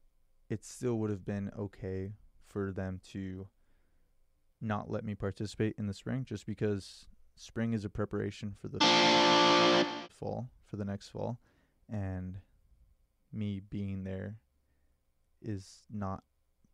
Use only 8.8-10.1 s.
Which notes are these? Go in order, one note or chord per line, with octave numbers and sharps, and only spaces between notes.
F3 D4